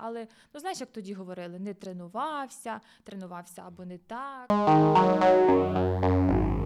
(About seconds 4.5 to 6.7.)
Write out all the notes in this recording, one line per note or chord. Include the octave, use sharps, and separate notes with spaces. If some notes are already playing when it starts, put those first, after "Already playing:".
Already playing: G#3
D#3
F#3
F#3
F#2
F#2
F#2
G#1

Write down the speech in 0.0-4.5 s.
Але ну знаєш, як тоді говорили: не тренувався, тренувався або не так.